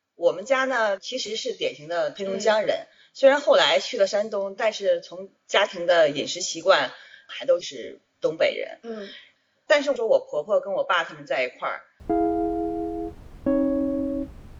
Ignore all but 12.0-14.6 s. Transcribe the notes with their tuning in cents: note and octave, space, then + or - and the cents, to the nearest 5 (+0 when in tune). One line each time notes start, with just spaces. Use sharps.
E4 +0 G#4 +0 F5 +0
C4 +45 D#4 +15 C#5 +0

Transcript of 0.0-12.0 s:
我们家呢其实是典型的黑龙江人，虽然后来去了山东，但是从家庭的饮食习惯还都是东北人。嗯但是说我婆婆跟我爸他们在一块儿，